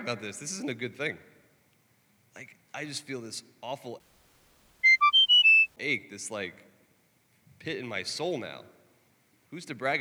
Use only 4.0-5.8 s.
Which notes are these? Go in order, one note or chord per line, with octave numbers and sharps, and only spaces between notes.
C7
D6
G7
F#7
E7